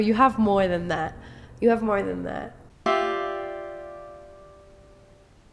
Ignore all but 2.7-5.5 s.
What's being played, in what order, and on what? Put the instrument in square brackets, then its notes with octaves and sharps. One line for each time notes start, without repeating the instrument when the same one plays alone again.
[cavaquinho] F4 G4 D5 E5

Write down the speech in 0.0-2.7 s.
You have more than that. You have more than that.